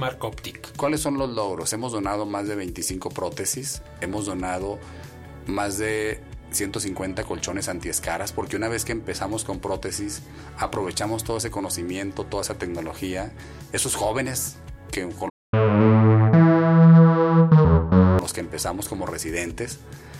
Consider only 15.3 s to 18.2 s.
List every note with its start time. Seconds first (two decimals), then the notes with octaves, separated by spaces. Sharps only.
15.53 A2
15.67 G#2
15.80 A2
16.33 E3
17.51 D#3
17.65 E2
17.92 F#2